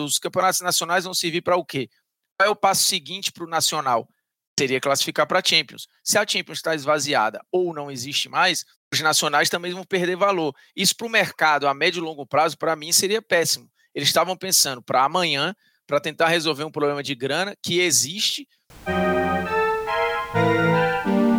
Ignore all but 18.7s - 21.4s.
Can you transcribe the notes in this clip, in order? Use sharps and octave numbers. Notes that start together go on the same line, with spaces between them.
F2 F#3 D#5 G5
A4 A5 E6
A#4 E5 G#5 C6
A2 E3 A#4 B4 F5 A#6
B4 G5 A5 F6
G3 A#3 D4